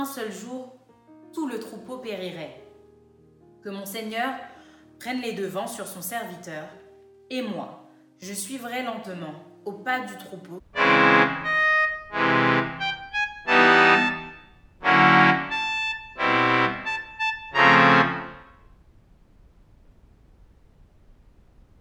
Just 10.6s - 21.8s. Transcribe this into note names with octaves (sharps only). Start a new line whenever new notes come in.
C#3 E3 G#3 C4 E4 D5
D#5
C3 E3 G#3
G5
G#5
E3 G3 B3 D#4 A5
D3 F#3 A#3 C#4 E4
A5
B2 G3 C4 E4
A5
A5
C#3 F3 A3 C4 A#5